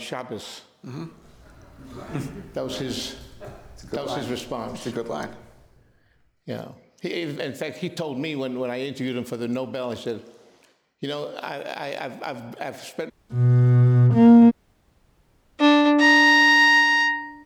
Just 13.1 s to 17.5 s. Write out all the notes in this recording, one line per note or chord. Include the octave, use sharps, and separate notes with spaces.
B2
A#3
D4
A#5